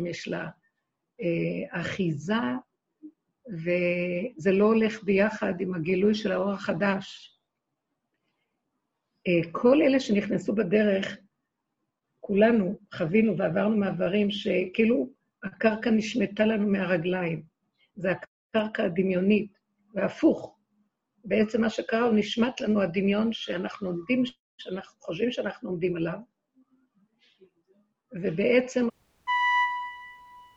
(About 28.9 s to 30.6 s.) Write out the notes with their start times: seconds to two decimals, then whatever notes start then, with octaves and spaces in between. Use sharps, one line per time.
29.28 B5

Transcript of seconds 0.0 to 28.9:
אם יש לה אה, אחיזה, וזה לא הולך ביחד עם הגילוי של האור החדש. אה, כל אלה שנכנסו בדרך, כולנו חווינו ועברנו מעברים שכאילו הקרקע נשמטה לנו מהרגליים. זה הקרקע הדמיונית, והפוך. בעצם מה שקרה, הוא נשמט לנו הדמיון שאנחנו עומדים, שאנחנו חושבים שאנחנו עומדים עליו, ובעצם